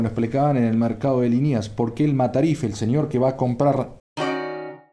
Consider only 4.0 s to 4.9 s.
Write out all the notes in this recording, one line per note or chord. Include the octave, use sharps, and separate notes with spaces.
D#3 C#4 F#4 D5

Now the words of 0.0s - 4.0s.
lo explicaban en el mercado de líneas, ¿por qué el matarife, el señor que va a comprar